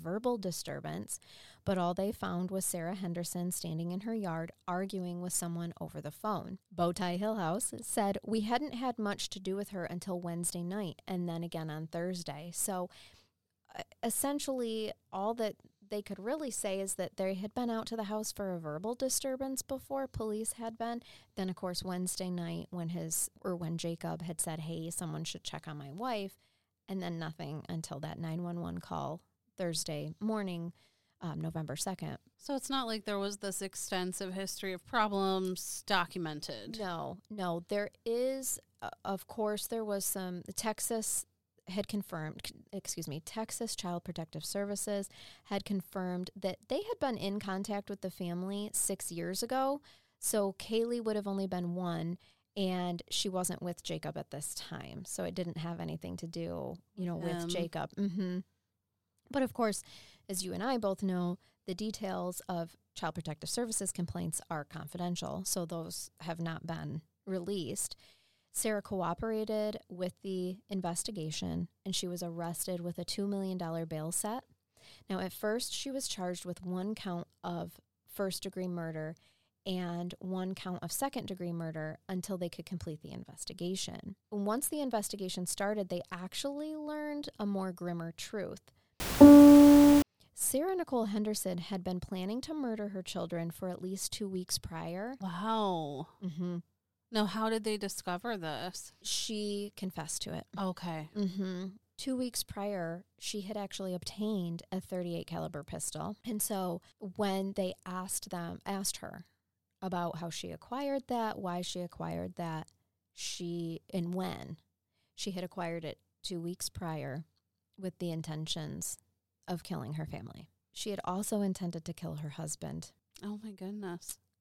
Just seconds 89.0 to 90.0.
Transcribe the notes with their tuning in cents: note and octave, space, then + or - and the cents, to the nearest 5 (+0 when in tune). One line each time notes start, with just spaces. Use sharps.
D4 -30